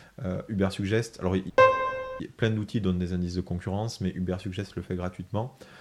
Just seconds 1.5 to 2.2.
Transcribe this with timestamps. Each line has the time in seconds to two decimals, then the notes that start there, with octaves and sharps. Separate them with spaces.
1.58 C5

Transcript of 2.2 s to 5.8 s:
plein d'outils donnent des indices de concurrence, mais Uber Suggest le fait gratuitement.